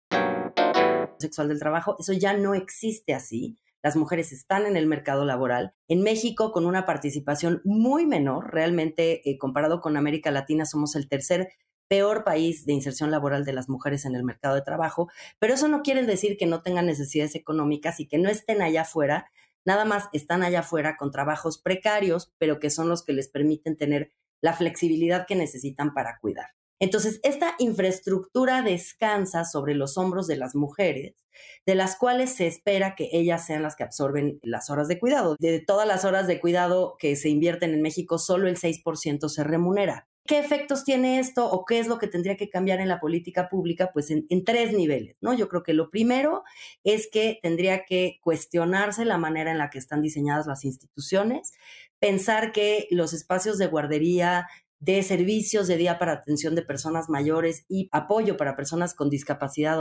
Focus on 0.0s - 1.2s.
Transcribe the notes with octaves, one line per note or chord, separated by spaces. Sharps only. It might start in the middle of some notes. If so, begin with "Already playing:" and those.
B1 G2 F#3 A#3 C#5 G5
F#3 A#3 D4 D#4 F4 C5
A2 E3 G3 B3 E4 F#4